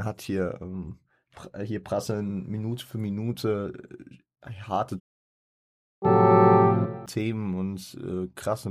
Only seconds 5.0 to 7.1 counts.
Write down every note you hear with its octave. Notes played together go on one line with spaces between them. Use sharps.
A2 C3 F3 F#3 G4 A4